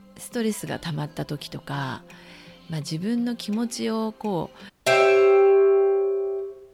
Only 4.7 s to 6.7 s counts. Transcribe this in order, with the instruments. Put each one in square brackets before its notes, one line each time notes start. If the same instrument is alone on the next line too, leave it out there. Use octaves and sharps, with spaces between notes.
[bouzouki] G4 C5 C#5 E5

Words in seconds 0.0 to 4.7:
ストレスが溜まった時とかまあ、自分の気持ちをこ